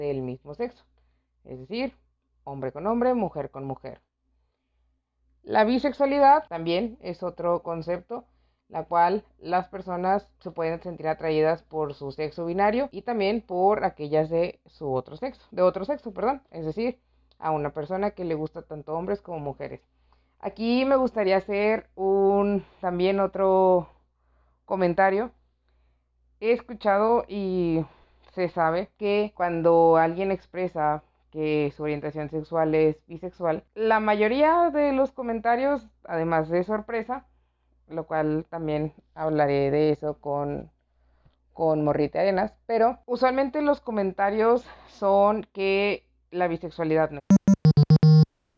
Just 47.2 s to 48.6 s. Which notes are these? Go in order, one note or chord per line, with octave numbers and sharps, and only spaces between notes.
G3
G3
D#3
D3
D#3
D#3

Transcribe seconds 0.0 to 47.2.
del mismo sexo, es decir, hombre con hombre, mujer con mujer. La bisexualidad también es otro concepto, la cual las personas se pueden sentir atraídas por su sexo binario y también por aquellas de su otro sexo, de otro sexo, perdón, es decir, a una persona que le gusta tanto hombres como mujeres. Aquí me gustaría hacer un también otro comentario. He escuchado y se sabe que cuando alguien expresa que su orientación sexual es bisexual, la mayoría de los comentarios, además de sorpresa, lo cual también hablaré de eso con, con Morrite Arenas, pero usualmente los comentarios son que la bisexualidad no